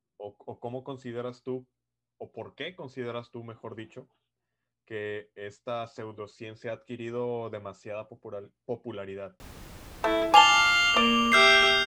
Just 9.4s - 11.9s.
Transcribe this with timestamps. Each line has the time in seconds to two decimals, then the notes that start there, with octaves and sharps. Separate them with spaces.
10.04 A3 E4
10.34 F5 G#5 A5 D6 F7 G7
10.96 A#3 D5
11.32 G4 E5 F6 G6 C7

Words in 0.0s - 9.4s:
o, o cómo consideras tú o por qué consideras tú, mejor dicho, que esta pseudociencia ha adquirido demasiada popular, popularidad?